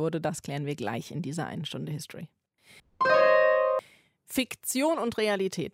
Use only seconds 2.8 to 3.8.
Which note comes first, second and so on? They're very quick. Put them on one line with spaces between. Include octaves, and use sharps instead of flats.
C6 C5 D#5 C#5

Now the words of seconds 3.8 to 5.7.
Fiktion und Realität.